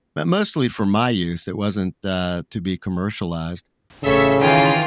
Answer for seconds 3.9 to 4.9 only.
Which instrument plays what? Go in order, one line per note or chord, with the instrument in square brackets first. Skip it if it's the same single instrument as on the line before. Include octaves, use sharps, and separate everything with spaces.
[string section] A1 E5 [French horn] C#3 [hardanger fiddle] A4 C#5
[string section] D#3 E3 F4 [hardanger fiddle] G5 G#5